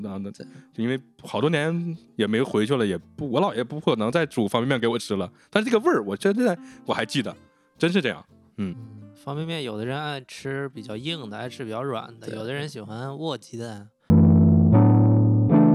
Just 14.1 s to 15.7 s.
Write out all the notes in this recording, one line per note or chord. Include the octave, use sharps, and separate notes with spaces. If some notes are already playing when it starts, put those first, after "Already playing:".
Already playing: F#2 E3 A3
A2 F#3 B3 D4
C#3 E3 A3 D4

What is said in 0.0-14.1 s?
那那就因为好多年也没回去了，也不我姥爷不可能再煮方便面给我吃了，但是这个味儿我现在我还记得，真是这样。嗯，方便面有的人爱吃比较硬的，爱吃比较软的，有的人喜欢握鸡蛋，